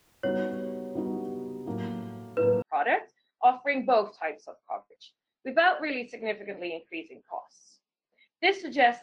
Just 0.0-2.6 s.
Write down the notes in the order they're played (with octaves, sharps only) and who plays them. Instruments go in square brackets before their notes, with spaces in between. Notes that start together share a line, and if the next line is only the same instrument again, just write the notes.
[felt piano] G3 B3 D#4 F#4 [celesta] C#5
[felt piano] G3 B3 D#4 F#4
A2 F#3 A#3
[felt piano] A2 F#3 A#3 [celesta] B4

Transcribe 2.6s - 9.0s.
product, offering both types of coverage, without really significantly increasing costs. This suggests